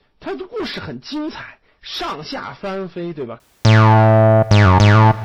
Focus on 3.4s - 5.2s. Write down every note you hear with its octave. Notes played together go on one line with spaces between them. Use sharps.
A2
G#2
F#2
G#2
A2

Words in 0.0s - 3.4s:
他的故事很精彩。上下翻飞，对吧？